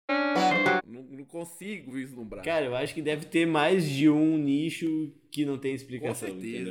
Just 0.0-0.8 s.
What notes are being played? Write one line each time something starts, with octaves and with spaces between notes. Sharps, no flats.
C#4 D4
F#3 B3 E4
E2 G2 C5
F#3 G4